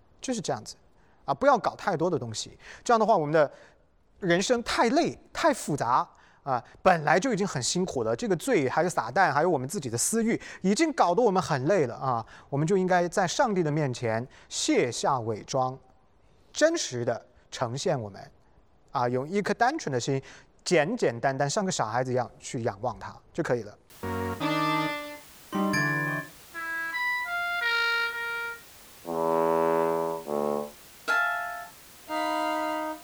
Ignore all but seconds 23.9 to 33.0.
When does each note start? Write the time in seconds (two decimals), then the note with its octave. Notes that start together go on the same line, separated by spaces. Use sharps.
24.03 F#2 A#3
24.40 D#3 D4
25.53 G3 D4 D#4 F#4 D5 C6
25.73 D3 E3 G#6 A6 D7
26.06 C#5 D#5 G5
26.55 E4
26.93 B5
27.26 F5
27.61 A#4
28.13 A#4
29.07 E2
30.27 D2
31.08 E5 F5 G#5 A5
32.09 D#4 F5 B5